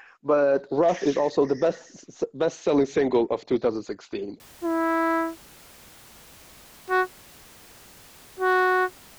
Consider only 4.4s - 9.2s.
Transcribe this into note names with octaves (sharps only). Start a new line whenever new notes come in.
E4
F#4
F#4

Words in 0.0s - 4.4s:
but "Rough" is also the best best selling single of 2016.